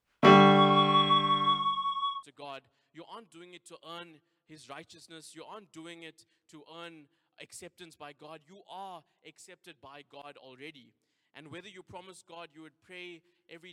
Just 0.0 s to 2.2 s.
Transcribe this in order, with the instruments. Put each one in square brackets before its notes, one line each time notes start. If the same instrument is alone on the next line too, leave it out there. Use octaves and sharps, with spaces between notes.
[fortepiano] D3 G3 [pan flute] C#6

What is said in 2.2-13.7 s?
to God, you aren't doing it to earn His righteousness, you aren't doing it to earn acceptance by God. You are accepted by God already. And whether you promised God you would pray every